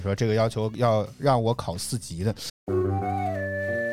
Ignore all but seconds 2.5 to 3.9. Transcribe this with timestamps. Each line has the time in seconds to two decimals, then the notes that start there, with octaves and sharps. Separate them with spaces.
2.68 G2 F#4
2.85 G2
2.90 G5
3.01 G2 F#5
3.10 G5
3.18 F#5
3.26 E5
3.35 D5
3.68 A#2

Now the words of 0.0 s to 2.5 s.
说这个要求要让我考四级的，